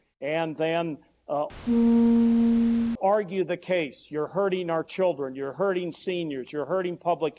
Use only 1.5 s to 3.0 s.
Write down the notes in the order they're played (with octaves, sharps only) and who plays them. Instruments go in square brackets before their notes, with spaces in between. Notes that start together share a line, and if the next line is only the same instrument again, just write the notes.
[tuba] A#3